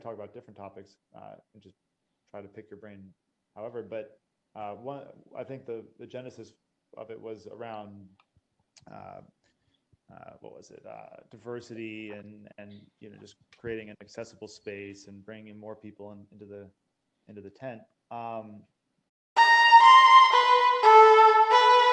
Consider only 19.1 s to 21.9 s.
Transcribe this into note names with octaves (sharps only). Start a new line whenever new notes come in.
A#5
C6
B4
A4
B4